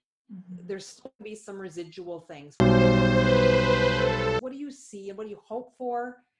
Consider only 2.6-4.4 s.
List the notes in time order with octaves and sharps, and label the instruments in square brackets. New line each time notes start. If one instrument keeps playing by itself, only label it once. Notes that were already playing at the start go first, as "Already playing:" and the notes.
Already playing: [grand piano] B1 B2 G3 [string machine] C5
[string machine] C5
B4
B4
A4